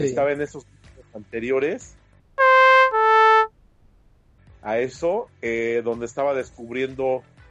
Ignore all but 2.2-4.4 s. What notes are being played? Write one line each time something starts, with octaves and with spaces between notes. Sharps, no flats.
C5
A4